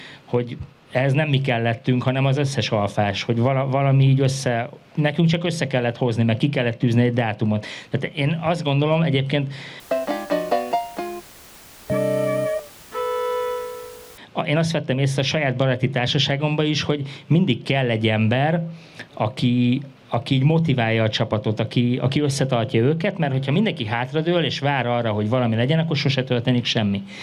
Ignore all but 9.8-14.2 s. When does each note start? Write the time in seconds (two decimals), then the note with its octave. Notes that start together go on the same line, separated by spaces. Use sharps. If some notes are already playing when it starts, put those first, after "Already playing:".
9.91 C4 B4 C5 E5
10.07 G#3 D4 D#4 F4 G4
10.30 F3 D4 F#4 D5 D#5
10.51 B3 F#4 B4 D5 F5
10.73 F5 A#5
10.97 G#3 F4
11.90 C3 G3 D4 A4 D5 D#5
12.91 A4 B4